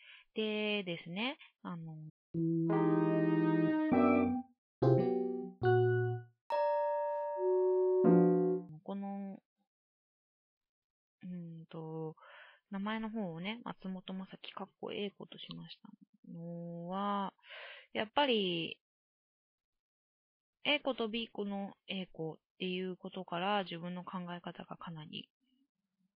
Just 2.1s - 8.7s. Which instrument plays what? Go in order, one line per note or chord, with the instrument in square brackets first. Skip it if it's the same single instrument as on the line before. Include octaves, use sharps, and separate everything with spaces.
[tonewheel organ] E3
[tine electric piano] G#3 G4 [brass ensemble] D#4
[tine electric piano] F#2 [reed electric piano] B3 G5 [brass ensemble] D4 E5 [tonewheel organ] D6
[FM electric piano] C3 E4 F4 G4 G#4 C5
F#3 B3 G4
A#2 F#4 F#6
[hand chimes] D5 A#5
[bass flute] F#4
[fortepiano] D3 F3 B3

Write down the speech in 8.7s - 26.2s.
このうんと、名前の方をね、松本まさきかっこ英子としましたのは、やっぱり、A 子と B 子の A 子っていうことから自分の考え方がかなり、